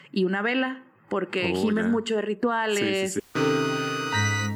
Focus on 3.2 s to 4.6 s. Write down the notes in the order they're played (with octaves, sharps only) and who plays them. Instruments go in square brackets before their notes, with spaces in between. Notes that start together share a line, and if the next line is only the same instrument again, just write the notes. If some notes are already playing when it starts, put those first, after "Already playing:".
[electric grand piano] C3 D#3 [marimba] C#4 A4 [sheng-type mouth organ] D#6 F#6
[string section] G#2 B6 [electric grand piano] A#5 A#6 [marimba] G6